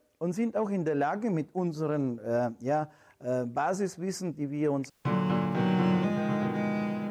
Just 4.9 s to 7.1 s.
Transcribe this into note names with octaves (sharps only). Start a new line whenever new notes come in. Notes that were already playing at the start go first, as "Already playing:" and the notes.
A#2 D3 F#3
A#2 D3
B2 D#3 F#3
D3 F3
F3 G#3
D#3
D3
B2 D#3
G#3